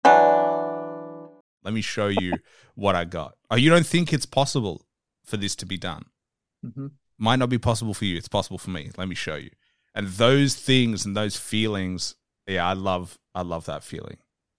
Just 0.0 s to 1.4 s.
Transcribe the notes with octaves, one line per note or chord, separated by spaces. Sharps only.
E3 F#3 D4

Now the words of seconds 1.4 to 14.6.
Let me show you what I got. Oh, you don't think it's possible for this to be done? Mhm. Might not be possible for you. It's possible for me. Let me show you and those things and those feelings yeah i love i love that feeling